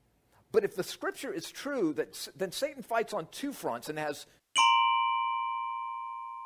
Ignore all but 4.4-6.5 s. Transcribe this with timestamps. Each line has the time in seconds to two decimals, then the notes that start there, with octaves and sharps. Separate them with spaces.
4.56 A#5 C6 D7 F#7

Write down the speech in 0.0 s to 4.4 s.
But if the scripture is true, that, then Satan fights on two fronts and has